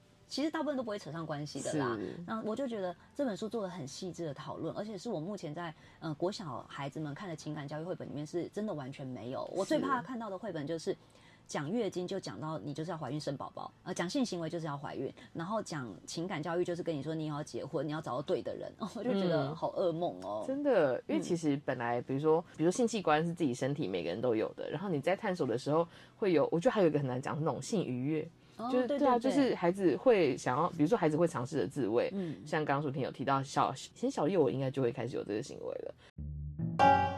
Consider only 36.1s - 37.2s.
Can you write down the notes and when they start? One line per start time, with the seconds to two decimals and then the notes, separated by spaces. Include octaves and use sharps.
36.18 D2
36.59 A#2 E3
36.79 F#2 F3 C#4 G4